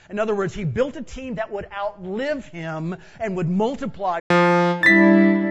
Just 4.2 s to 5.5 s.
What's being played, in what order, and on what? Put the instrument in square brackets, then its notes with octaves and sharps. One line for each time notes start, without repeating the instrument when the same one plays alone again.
[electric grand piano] F3
[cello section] G3 D4 E4 [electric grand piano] A6 B6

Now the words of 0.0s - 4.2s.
In other words, he built a team that would outlive him and would multiply